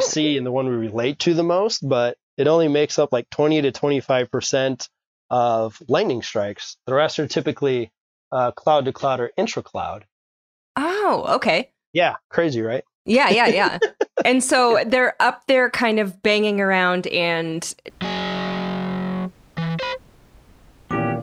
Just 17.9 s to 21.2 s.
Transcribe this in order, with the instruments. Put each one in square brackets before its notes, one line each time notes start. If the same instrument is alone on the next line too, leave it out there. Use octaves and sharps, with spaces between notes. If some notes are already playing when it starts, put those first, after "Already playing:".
[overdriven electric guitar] F#3 G#4
E3
C5 B5
[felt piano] D#1 A1 A#2 [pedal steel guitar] B3 C#4 G4 [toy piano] E4 D6